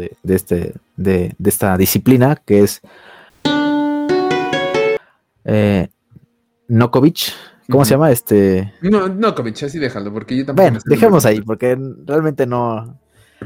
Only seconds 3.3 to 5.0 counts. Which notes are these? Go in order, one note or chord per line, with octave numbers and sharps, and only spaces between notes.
D4
F#4
B4
C#5
A4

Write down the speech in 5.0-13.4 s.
eh, Nokovic. ¿Cómo uh -huh. se llama? Este. No, Nokovic, así déjalo, porque yo tampoco. Bueno, dejemos ahí, porque realmente no,